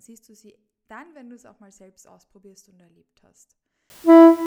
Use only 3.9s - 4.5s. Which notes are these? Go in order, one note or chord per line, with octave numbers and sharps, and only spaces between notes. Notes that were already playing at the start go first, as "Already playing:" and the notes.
E4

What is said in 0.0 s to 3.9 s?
siehst du sie dann, wenn du es auch mal selbst ausprobierst und erlebt hast.